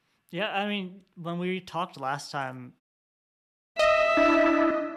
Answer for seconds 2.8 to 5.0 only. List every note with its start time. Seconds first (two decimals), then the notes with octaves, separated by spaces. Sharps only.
3.79 D#5 E5
4.17 D4 E4